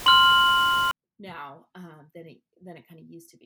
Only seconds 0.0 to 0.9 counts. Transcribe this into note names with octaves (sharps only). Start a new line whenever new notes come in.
C6 F6 F#7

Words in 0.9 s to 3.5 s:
now um, than it than it kind of used to be.